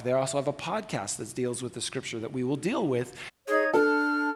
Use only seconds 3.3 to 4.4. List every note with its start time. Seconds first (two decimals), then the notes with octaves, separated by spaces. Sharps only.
3.48 D#4 G#4 C#5 G#6
3.74 D4 A4 F6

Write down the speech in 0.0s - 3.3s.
They also have a podcast that deals with the Scripture that we will deal with